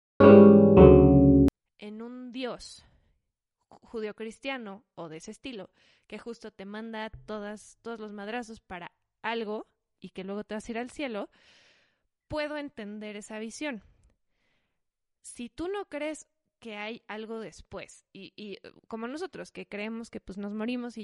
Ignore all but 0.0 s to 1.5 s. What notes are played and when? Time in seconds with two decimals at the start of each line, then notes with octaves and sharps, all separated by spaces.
0.20 G#2 E3 G3 C#4
0.77 D2 C#3 F#3